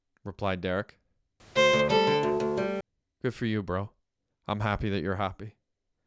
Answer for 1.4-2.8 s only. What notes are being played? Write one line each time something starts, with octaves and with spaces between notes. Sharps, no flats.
D2 C5
D2
G3 A4
D3
D2
D2
G3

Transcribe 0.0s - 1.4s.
replied Derek.